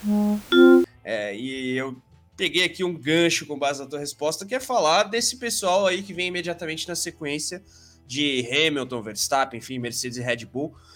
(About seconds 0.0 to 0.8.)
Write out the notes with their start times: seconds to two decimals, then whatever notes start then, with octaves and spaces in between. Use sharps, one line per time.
0.03 G#3
0.52 C4 F4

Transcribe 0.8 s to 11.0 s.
é, e eu peguei aqui um gancho com base na tua resposta, que é falar desse pessoal aí que vem imediatamente na sequência de Hamilton, Verstappen, enfim, Mercedes e Red Bull.